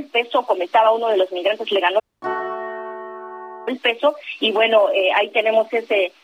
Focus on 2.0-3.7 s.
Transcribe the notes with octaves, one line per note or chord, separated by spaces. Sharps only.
A3 F#4 C#6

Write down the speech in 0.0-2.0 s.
el peso, comentaba uno de los migrantes, le ganó